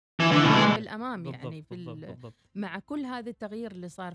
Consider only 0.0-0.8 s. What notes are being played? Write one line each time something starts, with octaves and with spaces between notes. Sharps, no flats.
E3
D3
B2
A3
G#3